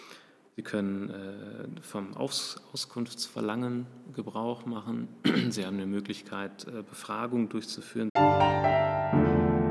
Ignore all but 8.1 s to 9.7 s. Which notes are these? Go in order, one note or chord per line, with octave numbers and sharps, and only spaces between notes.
G2 D3 G3 F5 A5
G5 A#5
E5 G5
E2 D3 F3 A3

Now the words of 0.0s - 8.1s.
Sie können äh, vom Aus Auskunftsverlangen Gebrauch machen. Sie haben die Möglichkeit, äh, Befragungen durchzuführen.